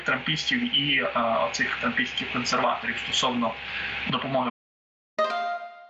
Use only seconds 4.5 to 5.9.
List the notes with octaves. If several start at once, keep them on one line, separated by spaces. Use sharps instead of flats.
D#5
C5
F5